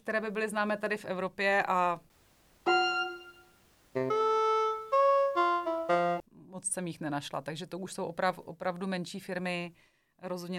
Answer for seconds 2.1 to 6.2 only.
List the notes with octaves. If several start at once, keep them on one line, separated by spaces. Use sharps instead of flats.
F4 F#5 C6 F6
C3
A4
C#5
F4
E4
F3